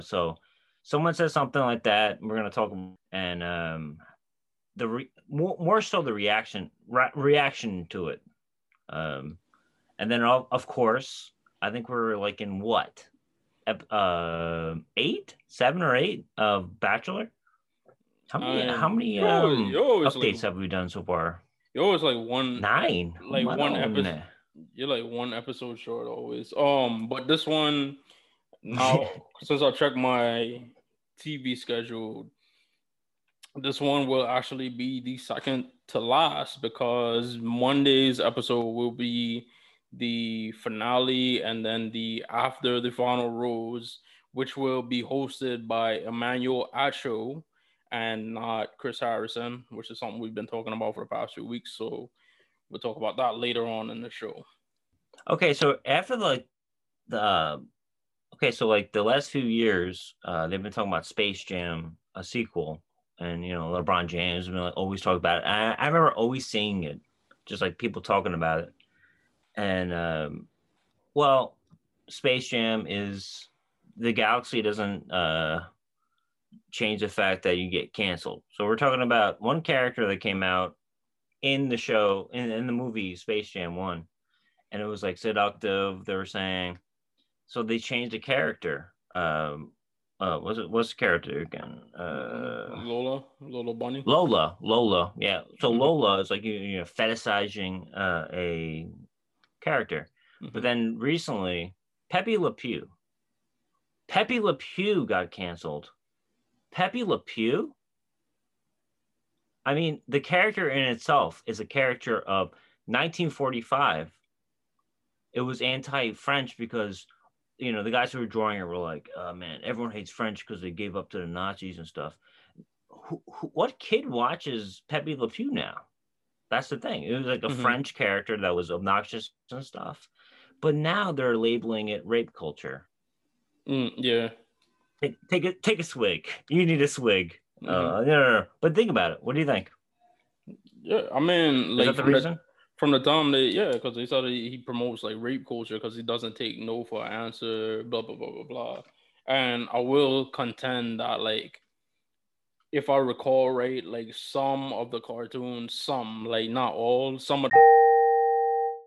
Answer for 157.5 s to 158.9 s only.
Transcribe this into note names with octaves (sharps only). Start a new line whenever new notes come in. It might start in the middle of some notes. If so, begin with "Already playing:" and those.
A#4 G5 A#6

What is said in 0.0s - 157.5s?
So someone says something like that, we're gonna talk and um, the re- more, more so the reaction re- reaction to it um and then of, of course i think we're like in what? Uh eight? Seven or eight of bachelor? How many Um, how many um, always updates like- have we done so far? You're always like one nine. Like one episode- you're like one episode short always. Um, but this one now since I checked my TV schedule, this one will actually be the second to last because Monday's episode will be the finale and then the after the final rose, which will be hosted by Emmanuel Acho and not Chris Harrison, which is something we've been talking about for the past few weeks. So we'll talk about that later on in the show. okay so after the uh, okay so like the last few years uh they've been talking about space jam a sequel and you know lebron james been like always talking about it I, I remember always seeing it just like people talking about it and um well space jam is the galaxy doesn't uh change the fact that you get canceled so we're talking about one character that came out in the show in, in the movie space jam 1 and it was like seductive. They were saying, so they changed the character. Um, uh, was it what's the character again? Uh, Lola, Lola Bunny. Lola, Lola, yeah. So Mhm. Lola is like you you know fetishizing uh, a character, Mhm. but then recently Pepe Le Pew, Pepe Le Pew got canceled. Pepe Le Pew. I mean, the character in itself is a character of 1945. It was anti-French because, you know, the guys who were drawing it were like, "Oh man, everyone hates French because they gave up to the Nazis and stuff." Who, who, what kid watches Pepe Le Pew now? That's the thing. It was like a Mhm. French character that was obnoxious and stuff, but now they're labeling it rape culture. Mm, yeah. Take, take a take a swig. You need a swig. Uh, no, no, no. But think about it. What do you think? Yeah, I mean, Is like that the reason? From the time that yeah, because they said he, he promotes like rape culture because he doesn't take no for an answer, blah blah blah blah blah. And I will contend that like, if I recall right, like some of the cartoons, some like not all, some of